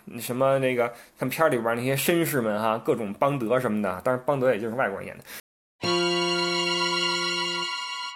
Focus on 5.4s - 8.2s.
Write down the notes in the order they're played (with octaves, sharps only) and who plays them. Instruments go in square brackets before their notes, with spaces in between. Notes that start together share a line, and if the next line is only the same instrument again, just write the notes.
[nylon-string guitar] F3 [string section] B5 C#6 F6